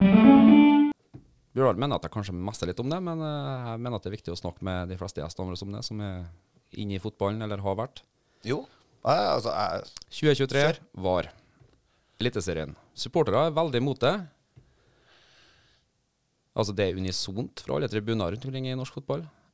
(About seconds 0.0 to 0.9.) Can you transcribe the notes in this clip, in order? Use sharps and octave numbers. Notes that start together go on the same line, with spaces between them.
G3
A3
C#4
A3
D4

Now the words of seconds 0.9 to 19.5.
Bjørnar mener at jeg kanskje mester litt om det, men jeg mener at det er viktig å snakke med de fleste gjestene våre om det, som er inne i fotballen eller har vært. Jo, jeg, altså jeg 2023 var Eliteserien. Supportere er veldig imot det. Altså Det er unisont fra alle tribuner rundt omkring i norsk fotball.